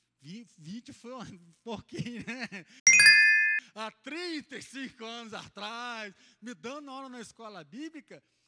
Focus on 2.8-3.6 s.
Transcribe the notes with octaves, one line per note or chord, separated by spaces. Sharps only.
C7
D#7
G#6
A6